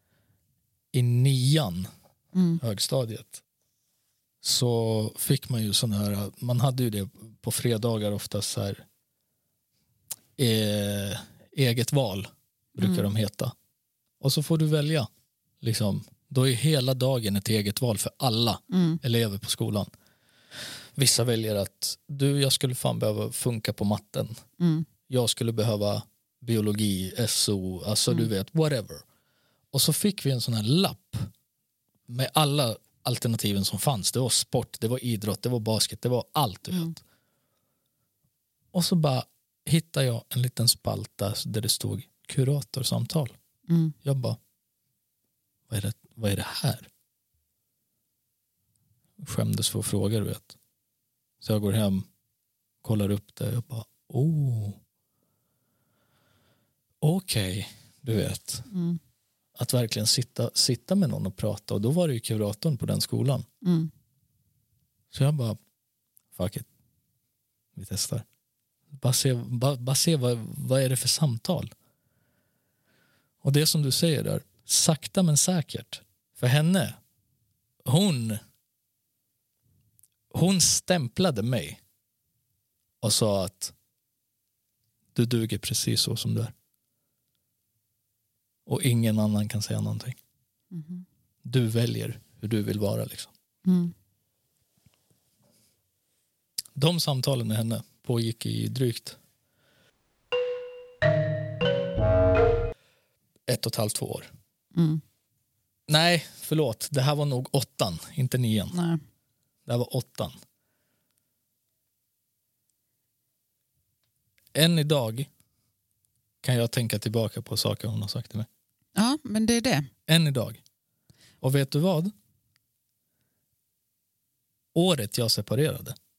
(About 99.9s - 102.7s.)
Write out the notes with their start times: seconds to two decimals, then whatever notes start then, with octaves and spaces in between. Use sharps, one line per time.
100.32 B4
101.02 A2 D3 D#3 D#5 E5
101.61 C3 F3 B4 C#5
101.96 G#1 F#2 A2
102.35 D1 A4 A#4 F5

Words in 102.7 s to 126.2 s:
ett och ett halvt, två år. Mm. Nej, förlåt. Det här var nog åttan, inte nian. Nej. Det här var åttan. Än idag kan jag tänka tillbaka på saker hon har sagt till mig. Ja, men det är det. Än idag. Och vet du vad? Året jag separerade,